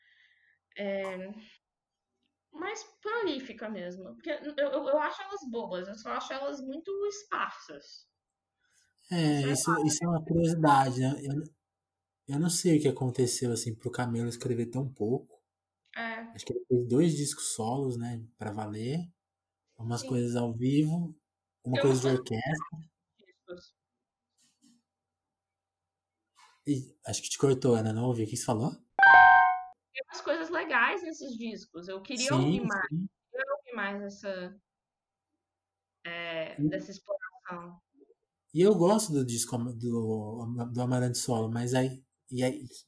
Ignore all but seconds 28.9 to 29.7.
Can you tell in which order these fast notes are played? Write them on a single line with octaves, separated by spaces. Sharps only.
G5 G6 A#5 C6 F#5